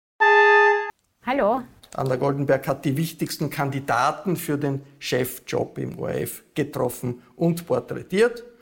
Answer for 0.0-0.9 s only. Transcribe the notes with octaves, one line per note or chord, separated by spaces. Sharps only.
G#4 A5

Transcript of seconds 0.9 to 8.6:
Hallo. Anna Goldenberg hat die wichtigsten Kandidaten für den Chefjob im ORF getroffen und porträtiert.